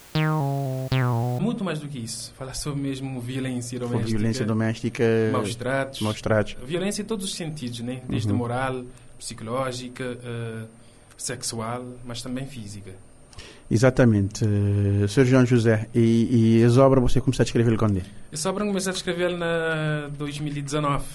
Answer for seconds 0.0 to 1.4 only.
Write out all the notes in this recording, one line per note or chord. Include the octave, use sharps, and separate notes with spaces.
D#3
C#3
C3
C3
B2
A#2
B2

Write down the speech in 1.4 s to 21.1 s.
muito mais do que isso. Fala sobre mesmo violência doméstica. Violência doméstica. Maus tratos. Maus tratos. Violência em todos os sentidos, né? Desde Uhum. moral, psicológica, uh, sexual, mas também física. Exatamente. Uh, Sr. João José, e, e as obras você começou a escrever quando? Essa obra comecei a escrever na 2019.